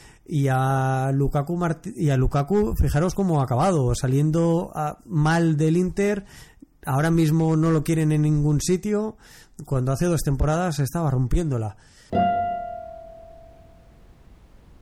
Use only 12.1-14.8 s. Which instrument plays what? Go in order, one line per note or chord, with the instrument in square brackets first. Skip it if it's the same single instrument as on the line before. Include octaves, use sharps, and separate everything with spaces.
[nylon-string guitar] E5 F5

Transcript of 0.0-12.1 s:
y a Lukaku y a Lukaku fijaros cómo ha acabado saliendo mal del Inter ahora mismo no lo quieren en ningún sitio cuando hace dos temporadas estaba rompiéndola.